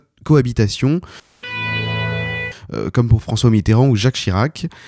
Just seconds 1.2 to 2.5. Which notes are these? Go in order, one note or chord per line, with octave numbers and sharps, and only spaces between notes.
E2 A2 B4